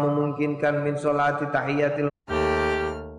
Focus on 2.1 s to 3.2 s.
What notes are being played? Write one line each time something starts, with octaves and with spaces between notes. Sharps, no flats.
D#2 A3 G4 F6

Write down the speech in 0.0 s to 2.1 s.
memungkinkan min salati tahiyatil